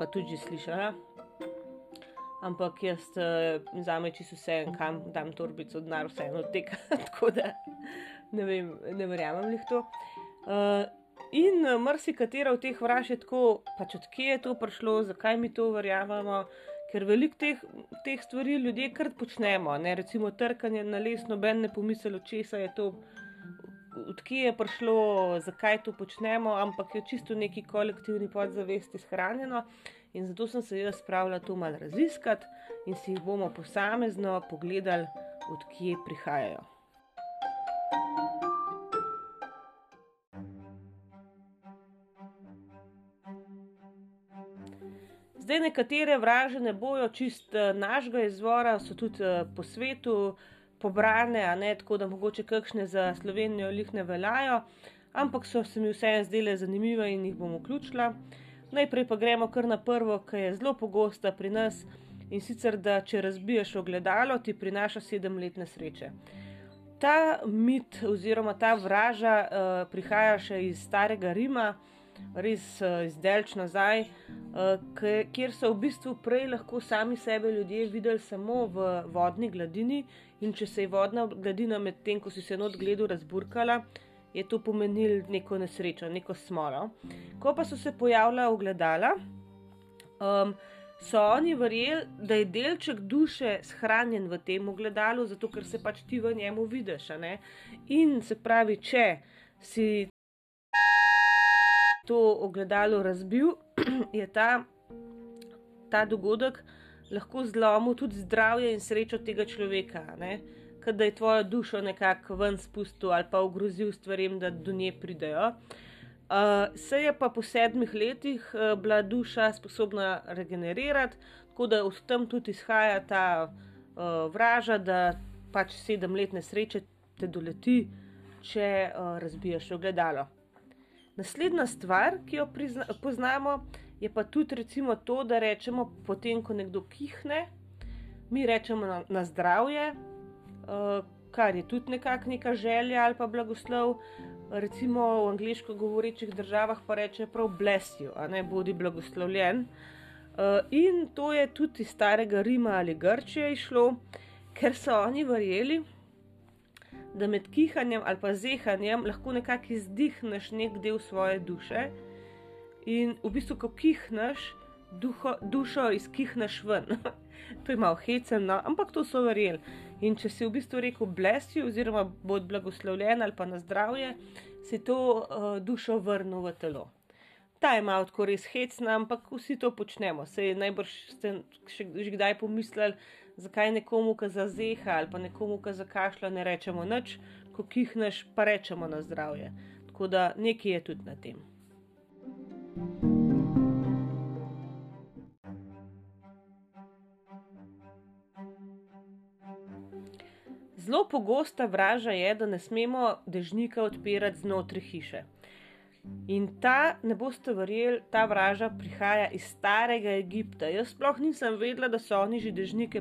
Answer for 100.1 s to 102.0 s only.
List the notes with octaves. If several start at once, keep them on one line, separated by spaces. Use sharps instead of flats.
G#5 A#5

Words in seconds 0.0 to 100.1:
pa tudi slišala. Ampak jaz, za me, če so vse en kam, dam torbico, denar vseeno odteka. Tako da ne vem, ne verjamem jih to. Uh, In eh, marsikatera od teh vraž je tako, pač odkje je to prišlo, zakaj mi to verjamemo, ker veliko teh, teh stvari ljudje kar počnemo. Ne? Recimo trkanje na les, noben ne pomisli, česa je to, odkje je prišlo, zakaj to počnemo, ampak je čisto neki kolektivni podzavesti shranjeno. In zato sem se jaz spravila to malo raziskati in si jih bomo posamezno pogledali, odkje prihajajo. Zdaj, nekatere vraže ne bojo čist uh, našega izvora, so tudi uh, po svetu pobrane, ne tako, da mogoče kakšne za Slovenijo jih ne veljajo, ampak so se mi vseeno zdele zanimive in jih bom vključila. Najprej pa gremo kar na prvo, ki je zelo pogosta pri nas in sicer, da če razbiješ ogledalo, ti prinaša sedemletne sreče. Ta mit oziroma ta vraža uh, prihaja še iz starega Rima res uh, izdelč nazaj, uh, kjer so v bistvu prej lahko sami sebe ljudje videli samo v vodni gladini, in če se je vodna gladina med tem, ko si se not gledal, razburkala, je to pomenilo neko nesrečo, neko smolo. Ko pa so se pojavila ogledala, um, so oni verjeli, da je delček duše shranjen v tem ogledalu, zato ker se pač ti v njemu vidiš. In se pravi, če si